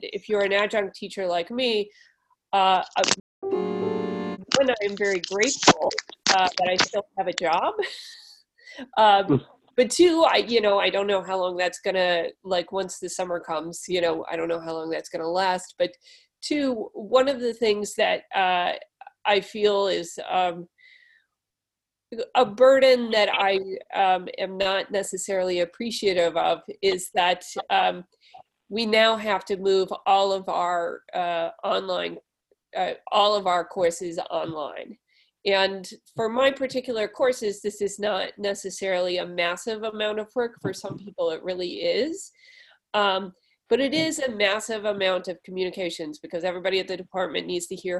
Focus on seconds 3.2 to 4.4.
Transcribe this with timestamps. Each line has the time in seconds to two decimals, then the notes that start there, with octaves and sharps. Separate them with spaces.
3.43 G4
3.51 A2 F#3 A#3 D4 F4 F#4 G#4
3.81 G4 A4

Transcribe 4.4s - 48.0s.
one, I'm very grateful uh, that I still have a job. um, but two i you know i don't know how long that's gonna like once the summer comes you know i don't know how long that's gonna last but two one of the things that uh, i feel is um, a burden that i um, am not necessarily appreciative of is that um, we now have to move all of our uh, online uh, all of our courses online and for my particular courses, this is not necessarily a massive amount of work. For some people, it really is. Um, but it is a massive amount of communications because everybody at the department needs to hear